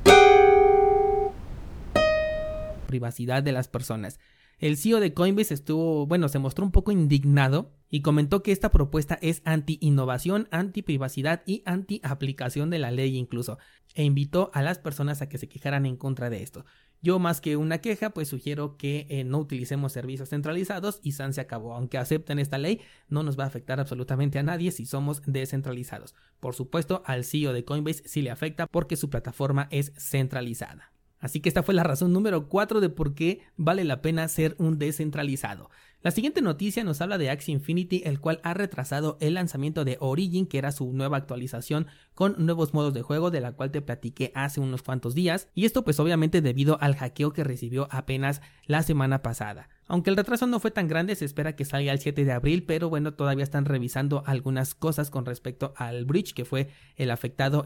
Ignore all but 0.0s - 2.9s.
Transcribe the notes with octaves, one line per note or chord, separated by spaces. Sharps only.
G4 G#4 C5 F#5 G5
D#5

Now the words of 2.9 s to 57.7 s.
privacidad de las personas. El CEO de Coinbase estuvo, bueno, se mostró un poco indignado y comentó que esta propuesta es anti-innovación, anti-privacidad y anti-aplicación de la ley incluso, e invitó a las personas a que se quejaran en contra de esto. Yo más que una queja, pues sugiero que eh, no utilicemos servicios centralizados y San se acabó. Aunque acepten esta ley, no nos va a afectar absolutamente a nadie si somos descentralizados. Por supuesto, al CEO de Coinbase sí le afecta porque su plataforma es centralizada. Así que esta fue la razón número 4 de por qué vale la pena ser un descentralizado. La siguiente noticia nos habla de Axie Infinity, el cual ha retrasado el lanzamiento de Origin, que era su nueva actualización con nuevos modos de juego, de la cual te platiqué hace unos cuantos días, y esto pues obviamente debido al hackeo que recibió apenas la semana pasada. Aunque el retraso no fue tan grande, se espera que salga el 7 de abril, pero bueno, todavía están revisando algunas cosas con respecto al bridge que fue el afectado